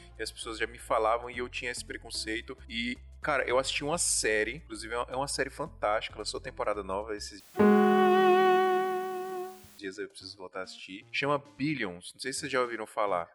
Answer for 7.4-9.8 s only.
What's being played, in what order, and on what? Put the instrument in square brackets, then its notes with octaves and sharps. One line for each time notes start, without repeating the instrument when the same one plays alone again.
[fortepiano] G#3 [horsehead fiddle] F#4